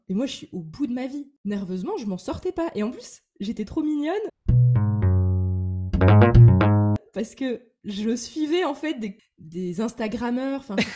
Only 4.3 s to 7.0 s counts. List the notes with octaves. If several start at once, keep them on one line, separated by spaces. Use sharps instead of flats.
B2
G#2
F#2
F2
F#2
G#2
A#2
A#2
F#2
G#2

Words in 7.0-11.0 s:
parce que je suivais en fait des, des Instagrammeurs, enfin